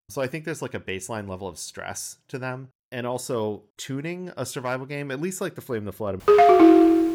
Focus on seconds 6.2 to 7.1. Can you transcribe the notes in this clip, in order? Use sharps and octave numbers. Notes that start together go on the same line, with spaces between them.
G#4
F5
F#4
E4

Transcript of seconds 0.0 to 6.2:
So I think there's like a baseline level of stress to them. And also tuning a survival game, at least like the Flame of the Flood in